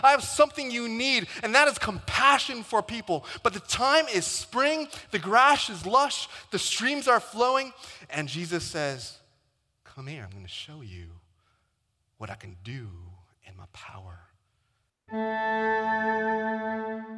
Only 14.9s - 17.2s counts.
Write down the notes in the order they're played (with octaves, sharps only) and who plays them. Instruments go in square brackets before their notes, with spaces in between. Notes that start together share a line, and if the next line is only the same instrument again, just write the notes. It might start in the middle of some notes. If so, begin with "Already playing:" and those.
[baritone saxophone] A3 [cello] A4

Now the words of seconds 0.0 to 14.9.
I have something you need, and that is compassion for people. But the time is spring, the grass is lush, the streams are flowing, and Jesus says, Come here, I'm going to show you what I can do in my power